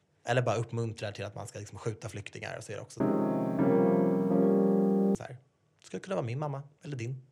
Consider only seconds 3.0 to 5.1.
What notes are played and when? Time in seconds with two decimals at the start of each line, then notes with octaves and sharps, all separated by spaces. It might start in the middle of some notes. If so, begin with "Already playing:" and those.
Already playing: C3 D#3 F3 G#3 C#4
3.58 C3 F3 G3 A#3 C#4
4.30 F3 G3 A#3 C#4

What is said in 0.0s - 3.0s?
Eller bara uppmuntrar till att man ska liksom skjuta flyktingar och så är det också